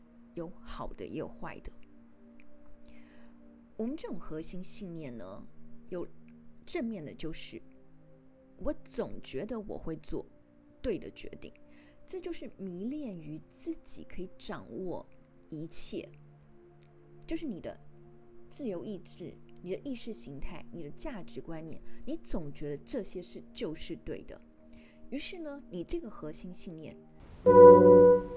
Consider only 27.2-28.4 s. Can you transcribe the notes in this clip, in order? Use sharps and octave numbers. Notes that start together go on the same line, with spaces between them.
G2 F#3 B4
B4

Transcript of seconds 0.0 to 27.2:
有好的也有坏的。我们这种核心信念呢，有。正面的就是，我总觉得我会做对的决定，这就是迷恋于自己可以掌握一切，就是你的自由意志、你的意识形态、你的价值观念，你总觉得这些事就是对的。于是呢，你这个核心信念